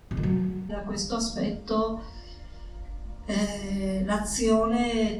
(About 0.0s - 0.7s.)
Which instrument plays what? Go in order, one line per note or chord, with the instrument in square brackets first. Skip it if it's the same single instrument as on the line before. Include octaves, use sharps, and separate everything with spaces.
[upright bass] C3
D#3
F#3